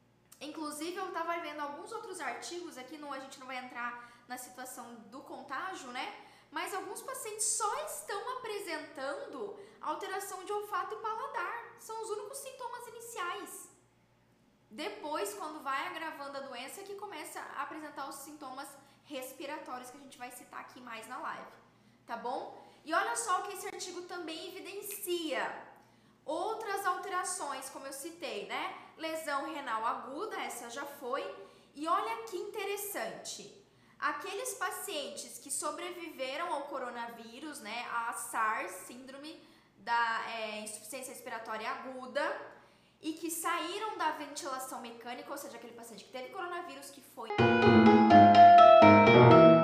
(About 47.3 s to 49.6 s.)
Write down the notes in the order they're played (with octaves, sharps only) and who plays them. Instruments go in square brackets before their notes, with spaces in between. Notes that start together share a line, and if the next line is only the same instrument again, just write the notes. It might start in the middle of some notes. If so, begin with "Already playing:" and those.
Already playing: [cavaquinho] G#4
[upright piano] A#2 [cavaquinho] B4
[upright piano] A#2 [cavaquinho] G#4
[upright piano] A2
[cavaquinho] G#4
[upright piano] G#2 [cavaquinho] F4
[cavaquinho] F4
E5
[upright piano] G#2 [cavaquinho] A#4
[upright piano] A#2 [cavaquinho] A#4
[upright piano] B2
A#2
[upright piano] E3 [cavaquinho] E5